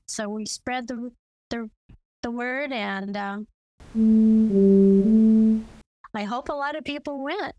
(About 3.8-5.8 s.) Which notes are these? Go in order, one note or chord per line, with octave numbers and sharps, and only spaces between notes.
A3
G3
A3